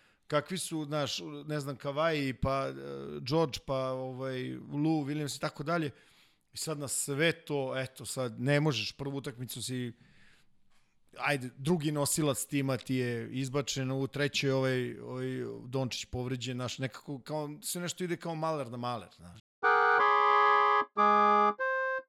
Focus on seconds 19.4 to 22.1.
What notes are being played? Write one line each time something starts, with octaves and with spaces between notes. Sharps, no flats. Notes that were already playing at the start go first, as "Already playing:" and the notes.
G#4 A#4 F#5 G5 D6 F#6
G#4 C#5 B5 C6 D6
G#3 G#4 D6
C5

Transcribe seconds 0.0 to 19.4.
kakvi su, naš, ne znam, Kavaji, pa uh, George, pa ovaj, Lou, Williams i tako dalje. I sad na sve to, eto, sad ne možeš, prvu utakmicu si ajde, drugi nosilac tima ti je izbačen, u trećoj ovaj, ovaj Dončić povređen, naš, nekako, kao, sve nešto ide kao maler na maler, znaš.